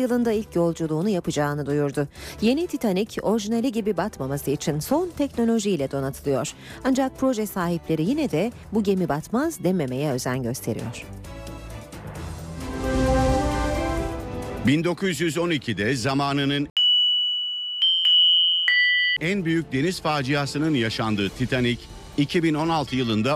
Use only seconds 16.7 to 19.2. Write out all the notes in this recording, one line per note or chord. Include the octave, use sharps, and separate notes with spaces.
F#7
G7
F#7
B6